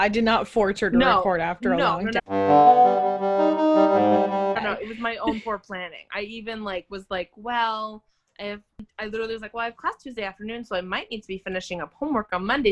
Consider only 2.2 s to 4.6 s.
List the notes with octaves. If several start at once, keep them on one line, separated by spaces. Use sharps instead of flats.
G2
D3
B3
G3
G3
G3
D#4
D#4
G3
G#2
G3
G3